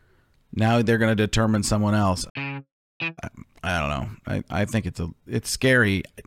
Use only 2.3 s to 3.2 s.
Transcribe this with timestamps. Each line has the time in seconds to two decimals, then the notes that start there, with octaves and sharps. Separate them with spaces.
2.37 C#3
3.02 E3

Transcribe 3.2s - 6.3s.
I, I don't know. I, I think it's a it's scary.